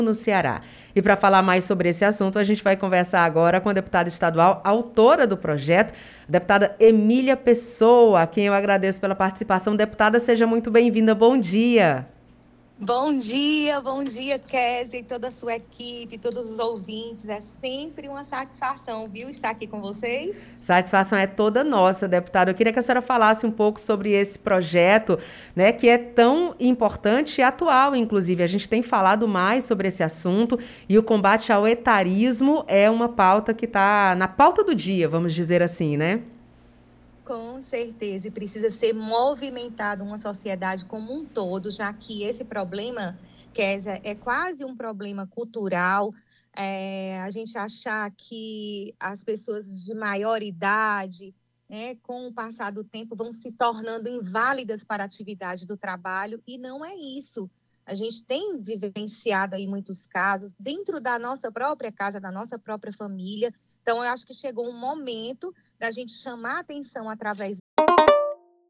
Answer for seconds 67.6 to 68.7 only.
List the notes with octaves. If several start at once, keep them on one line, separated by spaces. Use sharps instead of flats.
D#4
F4
D#4
D5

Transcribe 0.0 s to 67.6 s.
no Ceará. E para falar mais sobre esse assunto, a gente vai conversar agora com a deputada estadual, autora do projeto, a deputada Emília Pessoa, a quem eu agradeço pela participação. Deputada, seja muito bem-vinda. Bom dia. Bom dia, bom dia, Kézia e toda a sua equipe, todos os ouvintes. É sempre uma satisfação, viu, estar aqui com vocês. Satisfação é toda nossa, deputada. Eu queria que a senhora falasse um pouco sobre esse projeto, né, que é tão importante e atual, inclusive. A gente tem falado mais sobre esse assunto e o combate ao etarismo é uma pauta que está na pauta do dia, vamos dizer assim, né? Com certeza, e precisa ser movimentado uma sociedade como um todo, já que esse problema, Kézia, é quase um problema cultural. É, a gente achar que as pessoas de maior idade, né, com o passar do tempo, vão se tornando inválidas para a atividade do trabalho, e não é isso. A gente tem vivenciado aí muitos casos dentro da nossa própria casa, da nossa própria família. Então, eu acho que chegou um momento da gente chamar atenção através